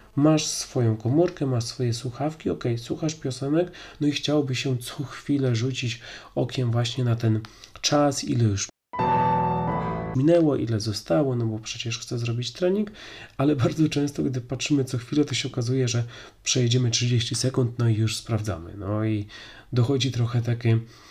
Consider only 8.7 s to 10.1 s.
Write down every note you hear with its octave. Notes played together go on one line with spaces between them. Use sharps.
B5
E1 E2 B2 F#3 B3 A5
A1 A2 E3 B5